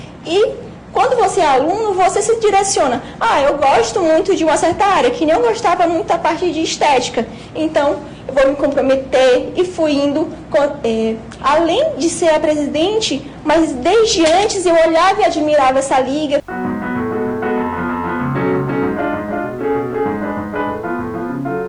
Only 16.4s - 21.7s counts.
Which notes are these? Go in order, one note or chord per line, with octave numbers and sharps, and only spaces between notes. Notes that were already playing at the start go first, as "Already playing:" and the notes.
F#3 B3 F#4
G#2
F#3 B3 F#4
A2
G#3 B3 F#4 A4
A2
G#3 B3 F#4 A4
F2
F3 B3
F2
F3 B3
C#2
B2 F#3 A3 C#4
C#2
B2 F#3 A3 C#4
G#2
G#3 D4 F4
G#2
G#3 D4 F4
B2
A3 C#4 G#4
B2
A3 C#4 G#4
G#2
G#3 D4 G#4 B4
G#2
G#3 D4 G#4 B4
A2
F3 B3 F4
A2
F3 B3 F4
C#3
F#3 A3 F4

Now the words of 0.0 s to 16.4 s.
e quando você é aluno, você se direciona. Ah, eu gosto muito de uma certa área, que nem eu gostava muito da parte de estética. Então, eu vou me comprometer e fui indo, é, além de ser a presidente, mas desde antes eu olhava e admirava essa liga,